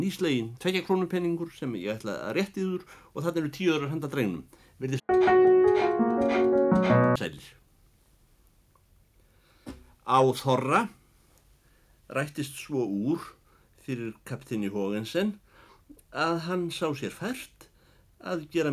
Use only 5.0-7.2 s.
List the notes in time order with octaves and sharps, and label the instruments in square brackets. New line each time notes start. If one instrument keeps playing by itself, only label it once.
[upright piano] F#4
F#4
F#4
G#4
F4
A#3
C#4
F#4
C#4
F#3
B2